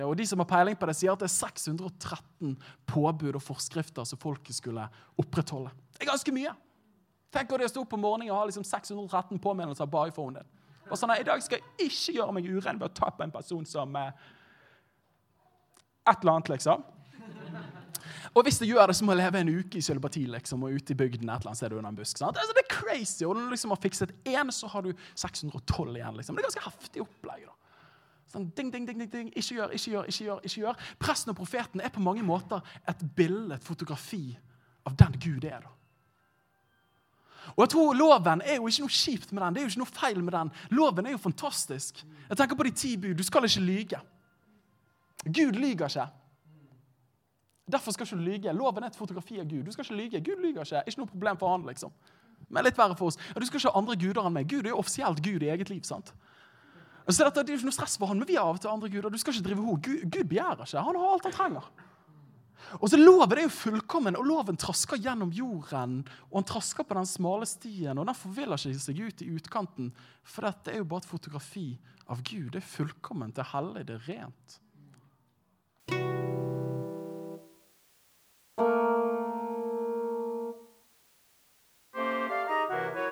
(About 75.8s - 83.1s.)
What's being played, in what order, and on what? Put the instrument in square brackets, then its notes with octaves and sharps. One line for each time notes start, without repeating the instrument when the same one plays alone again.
[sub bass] C3 [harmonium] E3 G3 [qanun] F#4 B5
[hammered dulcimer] A3 A#3 A#4
[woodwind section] A3 A#3 C#4 G4 C5
A3 G4 D5 F5
D#4 G4 G#4 A#5
F#2 C3 E3 A#3 E4 F#4
F#3 E4 A#4 B4 C#5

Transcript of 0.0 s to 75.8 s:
Og de som har peiling på det, sier at det er 613 påbud og forskrifter som folket skulle opprettholde. Det er ganske mye. Tenk å stå opp om morgenen og har liksom 613 påminnelser på iPhonen din. Og sånn, I dag skal jeg ikke gjøre meg uren ved å ta på en person som eh, Et eller annet, liksom. Og hvis jeg gjør det, så må jeg leve en uke i sølvparti liksom, og ute i bygden et eller annet sted under en busk. sant? Altså, det er crazy! Og når du liksom har fikset én, så har du 612 igjen. liksom. Det er ganske heftig opplegg. da. Sånn, ding, ding, ding, ding, ding. Ikke gjør, ikke gjør, ikke gjør. ikke gjør. Presten og profeten er på mange måter et bilde, et fotografi, av den Gud er. da. Og jeg tror Loven er jo ikke noe kjipt med den. det er jo ikke noe feil med den. Loven er jo fantastisk. Jeg tenker på de ti bud. Du skal ikke lyge. Gud lyger ikke. Derfor skal ikke du lyge. Loven er et fotografi av Gud. Du skal ikke lyge. Gud lyger ikke. Ikke noe problem for han, liksom. Men litt verre for oss. Du skal ikke ha andre guder enn meg. Gud er jo offisielt Gud i eget liv. sant? Så dette, det er ikke noe stress for han, men vi er av til andre guder. Du skal ikke drive ho. Gud, Gud begjærer ikke. Han har alt han trenger. Og så Loven er jo fullkommen, og loven trasker gjennom jorden. Og han trasker på den smale stien, og den forviller ikke seg ut i utkanten. For dette er jo bare et fotografi av Gud. Det er fullkomment, det er hellig, det er rent.